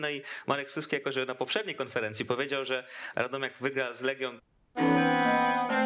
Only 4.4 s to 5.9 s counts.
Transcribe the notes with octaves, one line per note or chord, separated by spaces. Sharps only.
D3 E3 F#3 B3 C#4 D#4
C4 B4
A#3 D#5
A3 C4 D5 A5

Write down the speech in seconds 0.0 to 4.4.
No i Marek Suski, jako że na poprzedniej konferencji powiedział, że Radomiak wygra z Legią